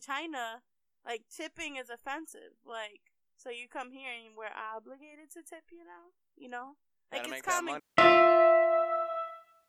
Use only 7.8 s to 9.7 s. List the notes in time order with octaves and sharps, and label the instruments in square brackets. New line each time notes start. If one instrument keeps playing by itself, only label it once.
[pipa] F4 [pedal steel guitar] E5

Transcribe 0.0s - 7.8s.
China, like tipping is offensive. Like so you come here and we're obligated to tip you now. You know, like it's common